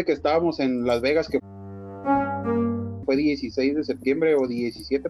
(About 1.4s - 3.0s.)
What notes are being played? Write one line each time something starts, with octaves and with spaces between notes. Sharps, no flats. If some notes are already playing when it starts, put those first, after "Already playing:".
Already playing: G2
C#4
A#3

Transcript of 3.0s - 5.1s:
fue 16 de septiembre o 17